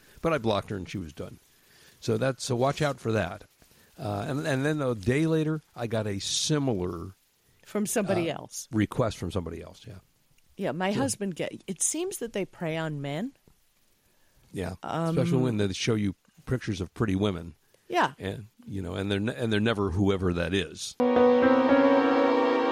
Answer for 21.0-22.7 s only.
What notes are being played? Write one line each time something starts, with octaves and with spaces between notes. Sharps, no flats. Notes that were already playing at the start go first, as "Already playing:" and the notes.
Already playing: B3 E4 G4 A#4 C#5
B3
C4
C#4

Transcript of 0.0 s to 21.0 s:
But I blocked her, and she was done. So that's so watch out for that. Uh, and and then a day later, I got a similar From somebody Uh, else. request from somebody else. Yeah, Yeah, my husband get. It seems that they prey on men. yeah. Um, Especially when they show you pictures of pretty women, Yeah, and you know, and they're and they're never whoever that is.